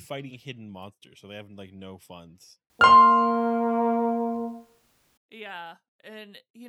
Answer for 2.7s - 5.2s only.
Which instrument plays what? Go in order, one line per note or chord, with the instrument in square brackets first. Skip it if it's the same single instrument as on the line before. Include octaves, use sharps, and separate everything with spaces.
[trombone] A#3 [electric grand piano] C6 F6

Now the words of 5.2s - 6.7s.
Yeah. And you